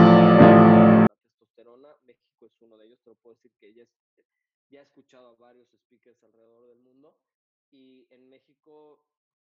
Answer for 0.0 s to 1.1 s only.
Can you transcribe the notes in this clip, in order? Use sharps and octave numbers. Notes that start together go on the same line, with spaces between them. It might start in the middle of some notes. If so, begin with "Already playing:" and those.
Already playing: A1 A2 F3 D5
A1 A2 F3